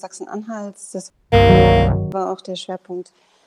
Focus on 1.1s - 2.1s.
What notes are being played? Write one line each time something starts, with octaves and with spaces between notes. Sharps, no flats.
G1 C2 A#3
D#3 F#3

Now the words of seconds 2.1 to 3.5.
war auch der Schwerpunkt